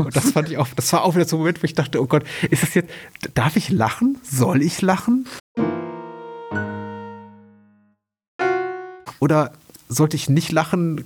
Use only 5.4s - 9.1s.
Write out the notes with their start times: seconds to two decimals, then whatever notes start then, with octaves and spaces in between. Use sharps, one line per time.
5.57 E3 F3 A#3 A#4
6.51 G#2 F#6
8.39 F4 F#4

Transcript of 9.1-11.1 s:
Oder sollte ich nicht lachen?